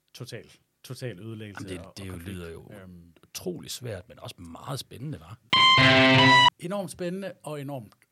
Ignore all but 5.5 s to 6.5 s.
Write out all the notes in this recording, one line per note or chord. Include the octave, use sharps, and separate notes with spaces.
C6
C3
B5